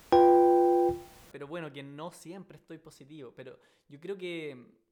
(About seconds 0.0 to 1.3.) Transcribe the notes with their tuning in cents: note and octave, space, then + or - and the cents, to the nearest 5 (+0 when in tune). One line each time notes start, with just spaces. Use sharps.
F4 +0 B4 +0 G5 +0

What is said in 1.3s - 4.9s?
Pero bueno, que no siempre estoy positivo. Pero yo creo que